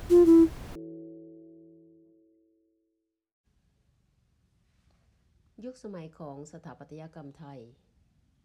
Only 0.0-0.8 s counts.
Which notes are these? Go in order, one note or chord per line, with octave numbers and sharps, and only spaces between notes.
F4
E4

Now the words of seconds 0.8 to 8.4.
คสมัยของสถาปัตยกรรมไทย